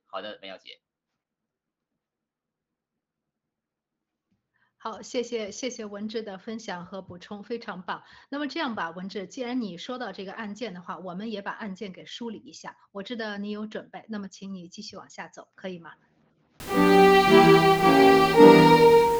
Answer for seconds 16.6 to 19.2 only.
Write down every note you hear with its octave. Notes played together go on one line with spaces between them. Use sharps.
F#3 B3 D4 G4
E3 G3 A#3 E4
E3 A#3 C#4 G4
E3 G3 B3 D4 A#4